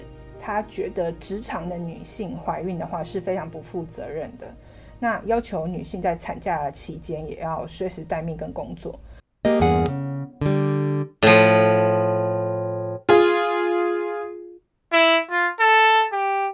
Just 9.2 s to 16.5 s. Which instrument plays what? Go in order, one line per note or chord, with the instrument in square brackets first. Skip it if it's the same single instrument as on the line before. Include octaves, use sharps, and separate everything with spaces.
[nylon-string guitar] G#3 A#3 G4 D#5
E2 G2 A#3 G#4 F#5
C#3
D3 G3
[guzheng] A2 F3
[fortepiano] F4 G#4
[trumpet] E4
F4
A4
G4